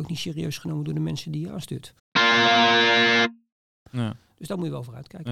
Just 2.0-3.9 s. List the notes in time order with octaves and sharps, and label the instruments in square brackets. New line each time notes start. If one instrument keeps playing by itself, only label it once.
[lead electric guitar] A#3 F4